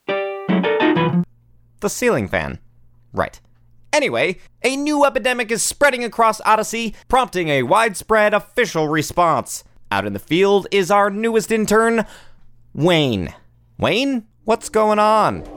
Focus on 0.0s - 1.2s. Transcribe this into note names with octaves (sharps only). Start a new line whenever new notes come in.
G4 D5
F#3 G#3 A3 C#4 E4
A4 A#4 D5 G#5
D#4 F4 F#4 G#4 D#5 A5
C2 F#2 E3 F4 B4 G#5
C3 F3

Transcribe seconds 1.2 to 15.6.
the Ceiling Fan. Right. Anyway, a new epidemic is spreading across Odyssey, prompting a widespread official response. Out in the field is our newest intern, Wayne. Wayne, what's going on?